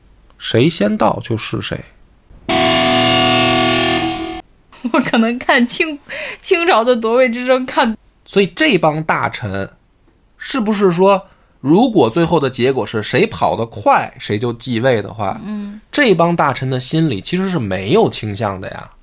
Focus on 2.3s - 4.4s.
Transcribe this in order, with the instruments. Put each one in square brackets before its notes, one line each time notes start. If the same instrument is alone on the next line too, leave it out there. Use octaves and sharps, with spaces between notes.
[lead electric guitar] E4 F#4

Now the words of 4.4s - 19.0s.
我可能看清清朝的夺位之争看，所以这帮大臣，是不是说，如果最后的结果是谁跑得快，谁就继位的话，嗯，这帮大臣的心里其实是没有倾向的呀。